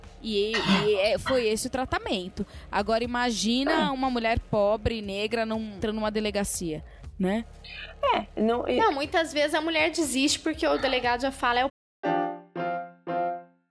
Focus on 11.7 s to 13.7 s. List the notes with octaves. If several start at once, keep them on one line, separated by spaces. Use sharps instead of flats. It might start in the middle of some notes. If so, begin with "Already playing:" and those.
F3 D4 G4
F3 C4 F4
F3 C4 F4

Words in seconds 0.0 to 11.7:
E, e é- foi esse o tratamento. Agora imagina uma mulher pobre, negra, num, entrando numa delegacia, né? Não, e- Não, muitas vezes a mulher desiste porque o delegado já fala, é o